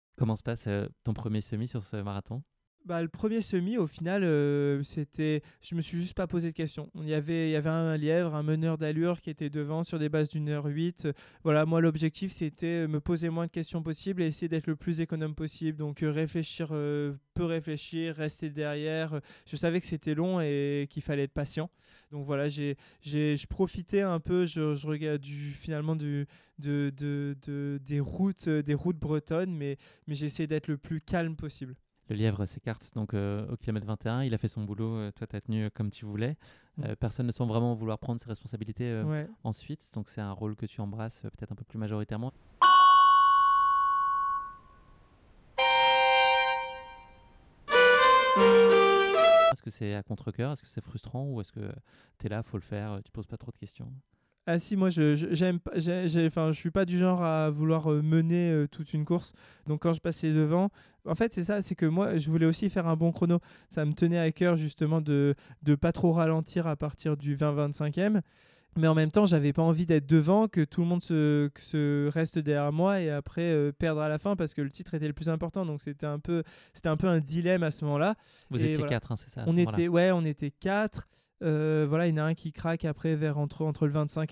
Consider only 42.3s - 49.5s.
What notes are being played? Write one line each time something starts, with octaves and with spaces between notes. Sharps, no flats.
C6 C#6 F#6 F#7
C5 G5 A#5
B4 D5
C5
G3 A#4
G4
E5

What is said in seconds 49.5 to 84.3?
Est-ce que c'est à contre-coeur? Est-ce que c'est frustrant? Ou est-ce que tu es là, faut le faire Tu poses pas trop de questions? Ah si, moi je j'aime enfin je suis pas du genre à vouloir mener toute une course. Donc quand je passais devant, en fait c'est ça, c'est que moi je voulais aussi faire un bon chrono. Ça me tenait à cœur justement de de pas trop ralentir à partir du 20-25e. Mais en même temps, j'avais pas envie d'être devant, que tout le monde se, se reste derrière moi et après euh, perdre à la fin parce que le titre était le plus important. Donc c'était un peu, c'était un peu un dilemme à ce moment-là. Vous étiez quatre, hein, c'est ça On était, ouais, on était quatre. Euh, voilà, il y en a un qui craque après vers entre, entre le 25